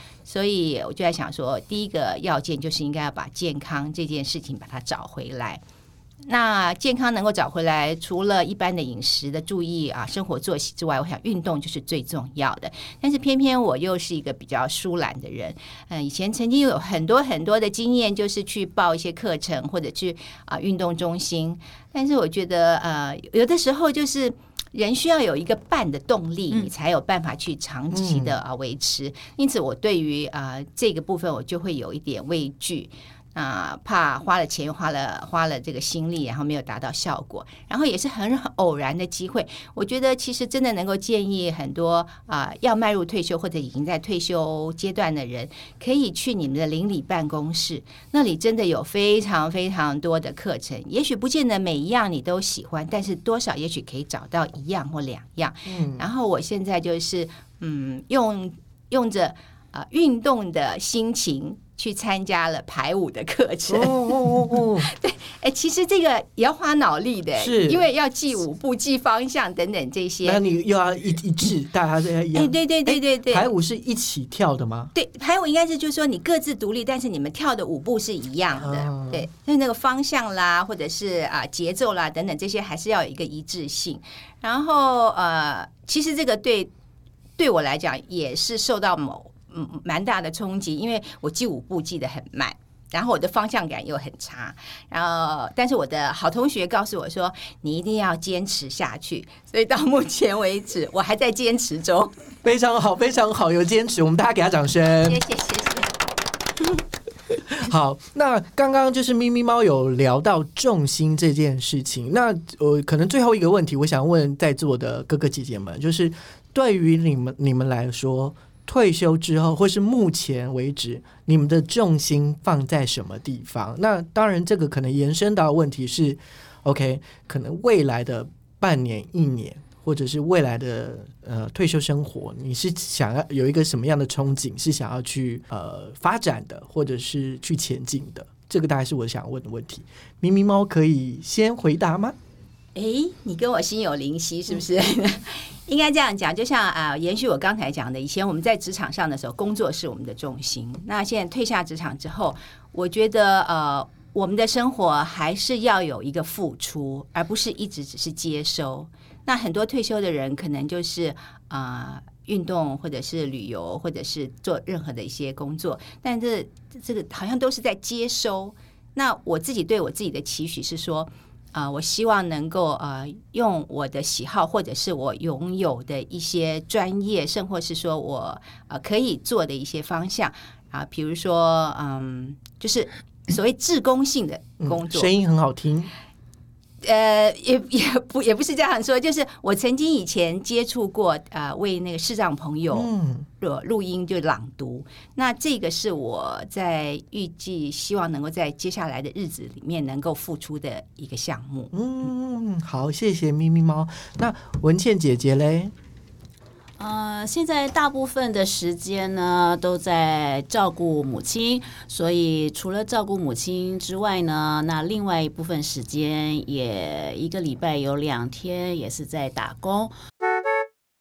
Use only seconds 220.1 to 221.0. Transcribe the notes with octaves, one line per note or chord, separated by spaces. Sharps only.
F#4 A4
A4 C#5